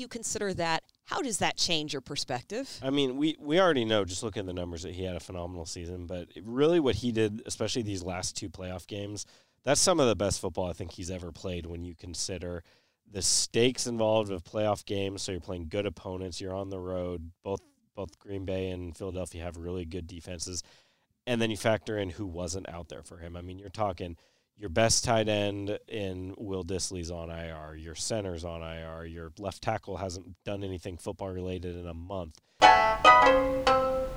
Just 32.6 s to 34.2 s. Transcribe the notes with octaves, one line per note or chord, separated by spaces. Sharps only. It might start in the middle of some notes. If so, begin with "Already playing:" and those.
A3 F#5 G#5 A5
D#5 F#5 B5
C#4 C5
C4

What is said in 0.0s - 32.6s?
you consider that, how does that change your perspective? I mean, we, we already know just looking at the numbers that he had a phenomenal season, but really what he did, especially these last two playoff games, that's some of the best football I think he's ever played when you consider the stakes involved of playoff games. So you're playing good opponents, you're on the road. Both both Green Bay and Philadelphia have really good defenses. And then you factor in who wasn't out there for him. I mean, you're talking your best tight end in Will Dissly's on IR, your center's on IR, your left tackle hasn't done anything football related in a month.